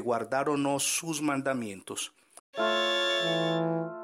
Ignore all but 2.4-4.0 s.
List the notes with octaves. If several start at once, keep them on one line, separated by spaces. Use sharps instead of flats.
A3 F4 C#5 E5 A6
E3